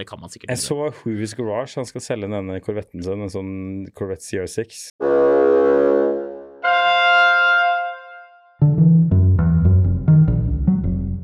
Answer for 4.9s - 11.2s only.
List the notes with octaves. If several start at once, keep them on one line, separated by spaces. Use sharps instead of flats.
C#2
C5 F5
D3
E3
F#2
E2
F#2
F1
D#3
A#1
C#2
F#3
F1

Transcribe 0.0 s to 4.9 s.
det kan man sikkert Jeg så Hoovies Garage, han skal selge denne korvetten sin, en sånn Corvette CR6.